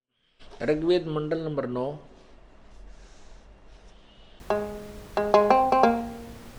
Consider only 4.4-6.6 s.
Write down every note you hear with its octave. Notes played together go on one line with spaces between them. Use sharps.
G#3
G#3
G#3
C4
C4
A#3